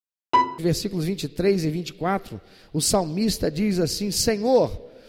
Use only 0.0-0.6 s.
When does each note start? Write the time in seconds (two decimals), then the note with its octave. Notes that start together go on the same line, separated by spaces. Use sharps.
0.33 B5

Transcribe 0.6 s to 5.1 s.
versículos 23 e 24, o salmista diz assim: Senhor,